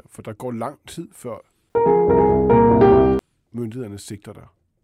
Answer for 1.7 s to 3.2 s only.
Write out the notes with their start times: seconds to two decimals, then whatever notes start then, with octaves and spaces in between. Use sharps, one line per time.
1.75 A#4
1.86 F3 G#4
2.07 C2 A#4
2.18 G#4
2.29 C2
2.50 A#2 A#4
2.71 C2
2.81 G4
2.92 C2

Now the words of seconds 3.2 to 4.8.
myndighederne sigter dig.